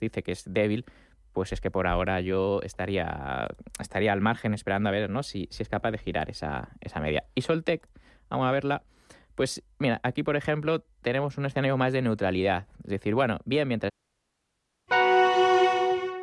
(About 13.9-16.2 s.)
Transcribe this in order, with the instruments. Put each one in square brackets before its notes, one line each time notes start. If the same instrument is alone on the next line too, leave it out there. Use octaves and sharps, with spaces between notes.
[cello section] F#4 [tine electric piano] B4 F#5 A#5